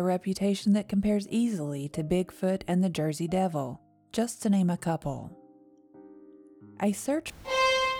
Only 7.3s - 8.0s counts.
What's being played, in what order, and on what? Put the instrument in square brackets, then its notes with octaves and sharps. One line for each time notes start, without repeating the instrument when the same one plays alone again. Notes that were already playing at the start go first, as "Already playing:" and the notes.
[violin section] C5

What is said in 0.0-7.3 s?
reputation that compares easily to Bigfoot and the Jersey Devil, just to name a couple. A search